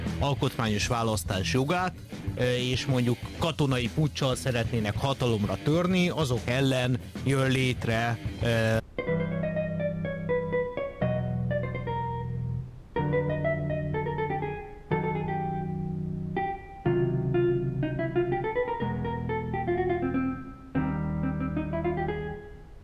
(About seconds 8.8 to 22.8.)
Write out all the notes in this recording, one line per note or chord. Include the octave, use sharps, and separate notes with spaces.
C5
G2 E3 G3 B4
C5
C#5
D#5
D#5
D5
C#5
B4
B4
C#5
E2 B2 F#3 D#5
D5
C5
C5
A#4
F2 D3 F#3 A#4
B4
D#5
E5
D#5
A4
A#4
A4
G4
G#4
F#2 D#3 F#3 A4
A4
G#4
G4
G4
C#2 C3 D#3 F#3 F4
F4
D#4
E4
F4
G4
A4
B4
A#4
E2 B2 G#3 A#4
A#4
A4
G4
F4
F#4
F4
C4
C4
D#2 D#3 G3 C4
C4
C4
D#4
E4
F4
G4
G#4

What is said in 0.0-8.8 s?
alkotmányos választás jogát, és mondjuk katonai puccsal szeretnének hatalomra törni, azok ellen jön létre